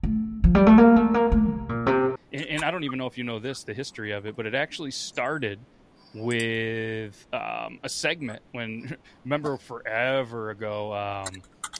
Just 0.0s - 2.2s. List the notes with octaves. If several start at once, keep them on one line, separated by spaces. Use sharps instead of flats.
A3
F3
G3
A3
A#3
A3
A#3
A3
C3
A#2
C3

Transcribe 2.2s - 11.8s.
and I don't even know if you know this, the history of it, but it actually started with um, a segment when remember forever ago um,